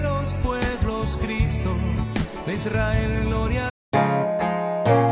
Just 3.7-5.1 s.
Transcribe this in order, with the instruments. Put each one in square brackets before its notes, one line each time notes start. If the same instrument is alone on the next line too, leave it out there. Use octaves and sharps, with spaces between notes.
[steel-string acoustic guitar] C#3 [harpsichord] F3 G#3 D#4
[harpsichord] F3 G#3 D#4
[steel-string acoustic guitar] A#2 [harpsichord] C#3 A#3 C#4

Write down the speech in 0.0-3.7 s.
los pueblos, Cristo, de Israel, gloria